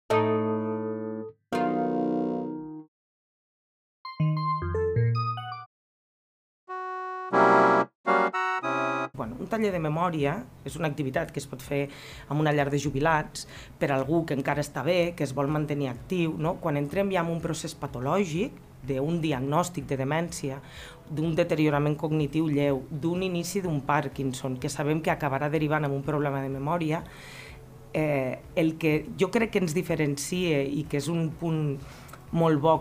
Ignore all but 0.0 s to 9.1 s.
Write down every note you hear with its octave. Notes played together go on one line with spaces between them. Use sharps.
A2 A3 D#4 A4 D#6
B1 D#3 F4 F5
C6
D#3
C6
F2
A4
A#2
D#6
F#5
D6
F#4
C3 F#3 G3 A#3 C#4 E4
F#3 G3 A#3 C#4 F#4 F5
F#4 F#5 A#5 E6
C3 C#4 E4 D#6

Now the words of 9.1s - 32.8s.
bueno, un taller de memòria és una activitat que es pot fer amb una llar de jubilats, per algú que encara està bé, que es vol mantenir actiu, no? Quan entrem ja en un procés patològic, d'un diagnòstic de demència, d'un deteriorament cognitiu lleu, d'un inici d'un Parkinson, que sabem que acabarà derivant en un problema de memòria, eh, el que jo crec que ens diferencia i que és un punt molt bo